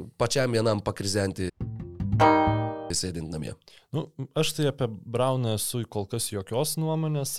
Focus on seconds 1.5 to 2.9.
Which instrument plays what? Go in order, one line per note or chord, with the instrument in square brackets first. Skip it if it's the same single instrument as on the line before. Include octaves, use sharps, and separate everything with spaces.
[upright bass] A2
F2
G2
A2
[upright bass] G2 [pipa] D#3 G3 A#3 D#4
[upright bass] A2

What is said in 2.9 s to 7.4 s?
sėdint namie. Nu, aš tai apie Brauną esu kol kas jokios nuomonės